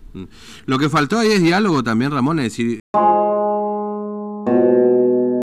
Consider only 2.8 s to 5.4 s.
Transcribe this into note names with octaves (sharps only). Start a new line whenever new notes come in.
G#3
B2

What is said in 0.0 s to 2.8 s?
Mm. Lo que faltó ahí es diálogo también, Ramón, es decir,